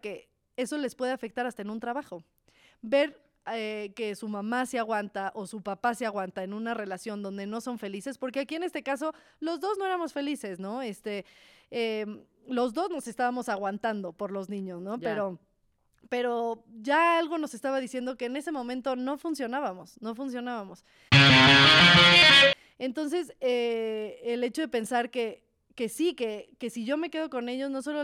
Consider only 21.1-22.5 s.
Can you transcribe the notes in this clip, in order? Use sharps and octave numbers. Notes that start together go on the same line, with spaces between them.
C#3
C3
C#3
D#3
F3
F3
F4
D#4
C#4